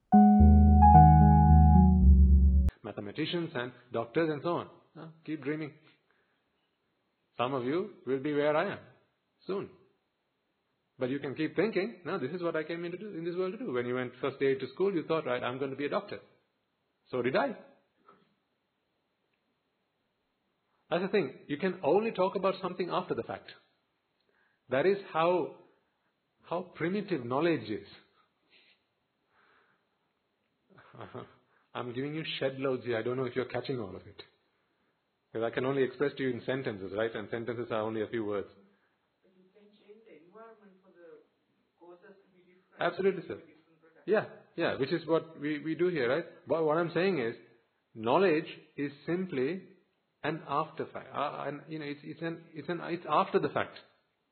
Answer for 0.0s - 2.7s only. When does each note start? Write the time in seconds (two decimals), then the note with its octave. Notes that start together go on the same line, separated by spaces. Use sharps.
0.12 G#3 F#5
0.39 D#2
0.67 D#2
0.82 G#5
0.94 D#3 F#5
1.21 G#3
1.49 D#2
1.75 F#3
2.02 C#2
2.29 C#2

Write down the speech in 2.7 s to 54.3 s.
mathematicians and doctors and so on. Huh? Keep dreaming. Some of you will be where I am soon. But you can keep thinking, no, this is what I came into in this world to do. When you went first day to school, you thought, right, I'm going to be a doctor. So did I. That's the thing. You can only talk about something after the fact. That is how, how primitive knowledge is. I'm giving you shed loads here. I don't know if you're catching all of it. Because I can only express to you in sentences, right? And sentences are only a few words. But you can change the environment for the courses to be different. Absolutely, sir. Yeah, yeah, which is what we, we do here, right? But what I'm saying is, knowledge is simply an after fact. Uh, and, you know, it's, it's, an, it's, an, it's after the fact.